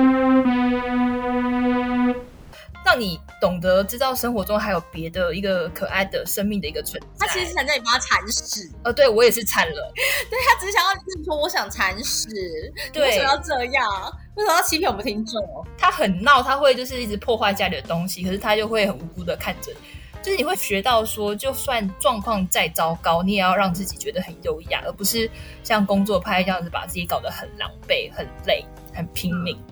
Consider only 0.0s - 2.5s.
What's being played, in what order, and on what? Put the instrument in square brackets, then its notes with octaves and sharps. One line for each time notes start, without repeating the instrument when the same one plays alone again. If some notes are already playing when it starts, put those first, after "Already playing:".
Already playing: [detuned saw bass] C4
B3